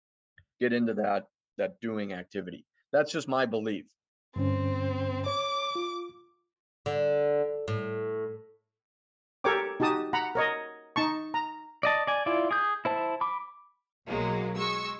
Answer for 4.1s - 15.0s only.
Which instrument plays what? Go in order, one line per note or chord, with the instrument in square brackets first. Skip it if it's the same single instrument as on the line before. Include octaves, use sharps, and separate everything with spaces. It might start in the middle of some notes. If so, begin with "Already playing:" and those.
[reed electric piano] G2 D3 C#4 [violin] C4
[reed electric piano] C#5 [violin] D6
[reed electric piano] F4
[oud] D3
A2
[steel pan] G4 A4 A#4 C#5 G5 D6
D#4 F#4 G4 A5 D#6
F#5 A#5 B5
A#4 C#5 D#5
D#4 A5 C#6
A#5
[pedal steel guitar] D5 D#5 A5
D5 G#5
E4 F4 D5
G#4 D#6 G6
E4 C5 A5
B5 D6
[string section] B1 F#3 G#3 A#3
G#3 C#6 E6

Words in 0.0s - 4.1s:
get into that that doing activity that's just my belief.